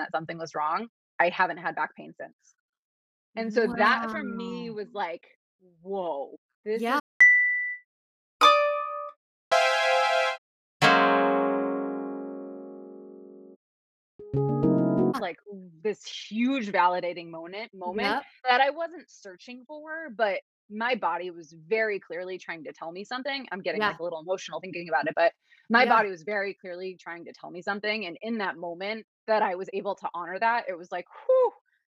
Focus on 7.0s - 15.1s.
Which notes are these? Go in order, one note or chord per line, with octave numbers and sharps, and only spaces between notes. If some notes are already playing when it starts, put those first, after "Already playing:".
B6
D5 D6 D#6
C5 E5 F5 G5 G#5
F#3 G#3 A#3 C#4 C5
G#4
C#3 G#4
A#3 D4
F#3 A3 C4 D#4 E4 A#4
E4
A#3 F#4 A#4 B4